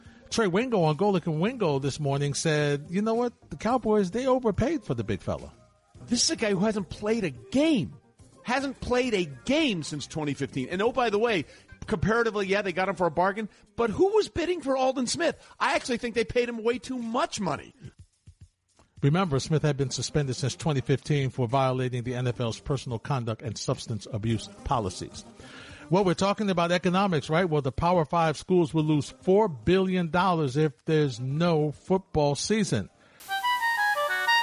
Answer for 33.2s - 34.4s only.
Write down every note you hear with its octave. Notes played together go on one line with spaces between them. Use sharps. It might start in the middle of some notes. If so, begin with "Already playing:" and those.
G5
B5
A#5
G#5
D5
F#4
A#5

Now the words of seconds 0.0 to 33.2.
Trey Wingo on Golic and Wingo this morning said, you know what? The Cowboys, they overpaid for the big fella. This is a guy who hasn't played a game. Hasn't played a game since 2015. And oh, by the way, comparatively, yeah, they got him for a bargain, but who was bidding for Aldon Smith? I actually think they paid him way too much money. Remember, Smith had been suspended since 2015 for violating the NFL's personal conduct and substance abuse policies. Well, we're talking about economics, right? Well, the Power Five schools will lose $4 billion if there's no football season.